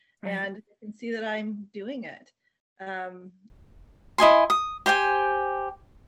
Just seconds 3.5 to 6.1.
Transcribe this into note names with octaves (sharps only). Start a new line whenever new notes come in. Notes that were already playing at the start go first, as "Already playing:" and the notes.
E4 D#5 G#5 C6
D#6
G4 C5 G5 G#5